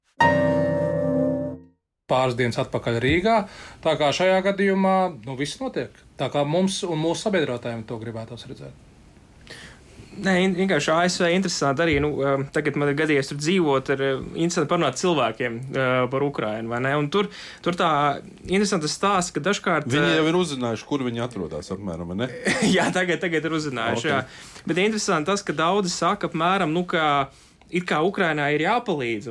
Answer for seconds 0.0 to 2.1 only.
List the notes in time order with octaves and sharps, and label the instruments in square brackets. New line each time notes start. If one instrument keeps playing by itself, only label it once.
[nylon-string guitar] F#2 C3 D#3 [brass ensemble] E3 C4 [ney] D5 [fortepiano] A#5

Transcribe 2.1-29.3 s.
pāris dienas atpakaļ Rīgā. Tā kā šajā gadījumā nu, viss notiek. Tā kā mums un mūsu sabiedrotājiem to gribētos redzēt. Nē, vienkārši ASV interesanti arī. Nu, um, tagad man ir gadījies tur dzīvot, ir uh, interesanti parunāt cilvēkiem uh, par Ukrajinu. Tur, tur tā interesanta stāsts, ka dažkārt. Viņi uh, jau ir uzzinājuši, kur viņi atrodas. Apmēram, jā, tagad, tagad ir uzzinājuši. Okay. Jā. Bet interesanti tas, ka daudzi saka, apmēram, nu, ka it kā Ukrainai ir jāpalīdz,